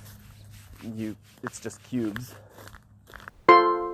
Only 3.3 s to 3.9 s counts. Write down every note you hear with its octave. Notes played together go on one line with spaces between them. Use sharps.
F4 A4 C5 C6